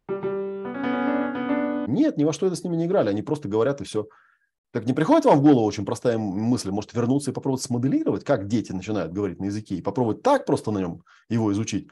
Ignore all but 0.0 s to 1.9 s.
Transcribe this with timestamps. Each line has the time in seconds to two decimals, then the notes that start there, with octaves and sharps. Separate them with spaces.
0.09 G3
0.23 G3
0.65 B3
0.74 C#4
0.83 B3
0.93 C#4
1.07 D4
1.21 C#4
1.35 B3
1.49 D4